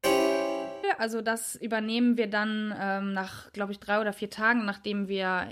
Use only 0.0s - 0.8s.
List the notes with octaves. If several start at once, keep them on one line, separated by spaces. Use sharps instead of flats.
C#4 E4 G4 C5